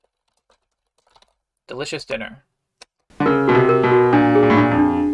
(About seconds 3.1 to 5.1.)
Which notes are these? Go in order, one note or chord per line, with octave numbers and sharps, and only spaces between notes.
D3
C#3 A#4
B2 F#4
C3
A#4
B2
F#4
A#2 D4
G#4
A#2
A2
A#2 D4
F2
D4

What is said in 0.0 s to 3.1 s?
delicious dinner.